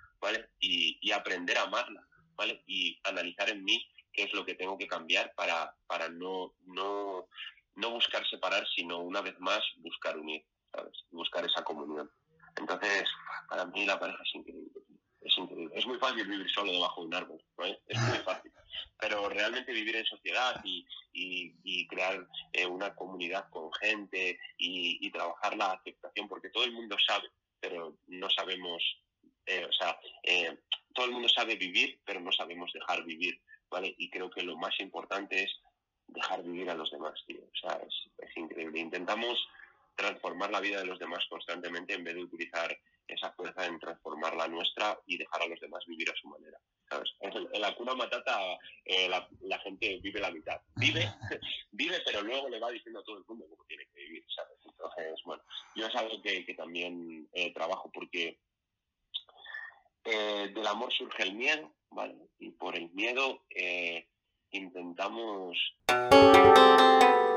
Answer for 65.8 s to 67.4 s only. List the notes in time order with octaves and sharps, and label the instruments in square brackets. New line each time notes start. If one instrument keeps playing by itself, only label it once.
[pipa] B2
[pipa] C#4 [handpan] G4 A4
[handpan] G4 A4
[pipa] G3 [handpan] F#4 G#4
[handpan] G4 A4
[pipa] C4
C4
B3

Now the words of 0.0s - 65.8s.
¿vale? Y, y aprender a amarla, ¿vale? Y analizar en mí qué es lo que tengo que cambiar para, para no, no, no buscar separar, sino una vez más buscar unir, ¿sabes? Buscar esa comunión. Entonces, para mí la pareja es increíble. Es increíble. Es muy fácil vivir solo debajo de un árbol, ¿no? Es muy fácil. Pero realmente vivir en sociedad y, y, crear eh, una comunidad con gente y, y, trabajar la aceptación, porque todo el mundo sabe, pero no sabemos, eh, o sea, eh, todo el mundo sabe vivir, pero no sabemos dejar vivir. Y creo que lo más importante es dejar vivir a los demás, tío. O sea, es, increíble. Intentamos transformar la vida de los demás constantemente en vez de utilizar esa fuerza en transformar la nuestra y dejar a los demás vivir a su manera. ¿sabes? En la cuna matata eh, la, gente vive la mitad. Vive, vive, pero luego le va diciendo a todo el mundo cómo tiene que vivir, ¿sabes? Entonces, bueno, yo es algo que, también eh, trabajo porque eh, del amor surge el miedo, ¿vale? Y por el miedo eh, intentamos